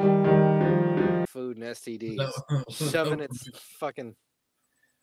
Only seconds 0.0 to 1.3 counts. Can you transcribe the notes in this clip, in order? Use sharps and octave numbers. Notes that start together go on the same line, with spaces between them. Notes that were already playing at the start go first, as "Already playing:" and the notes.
Already playing: D#3 G3
D#3 G3
F3
F3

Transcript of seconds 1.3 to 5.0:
food and STDs, No. shoving its fucking.